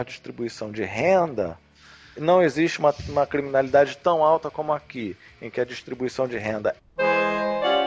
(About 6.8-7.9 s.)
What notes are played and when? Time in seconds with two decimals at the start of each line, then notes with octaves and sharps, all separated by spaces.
6.99 E3 G#3 C5
7.62 C#4 F4 G4 C#5 D5 F#5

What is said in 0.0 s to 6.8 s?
distribuição de renda, não existe uma, uma criminalidade tão alta como aqui, em que a distribuição de renda